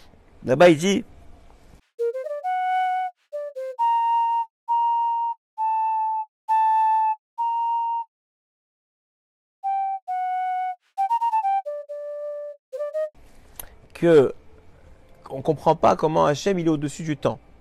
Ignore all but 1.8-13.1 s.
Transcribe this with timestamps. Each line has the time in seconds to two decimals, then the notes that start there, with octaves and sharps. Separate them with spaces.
1.99 A#4
2.13 C5
2.24 D#5
2.28 D5
2.43 F#5
3.32 D5
3.55 C5
3.78 A#5
4.68 A#5
5.57 A5
6.48 A5
7.38 A#5
9.63 G5
10.07 F#5
10.97 G5
11.09 A#5
11.20 A#5
11.31 A5
11.42 G5
11.65 D5
11.88 D5
12.72 C5
12.78 D5
12.93 D#5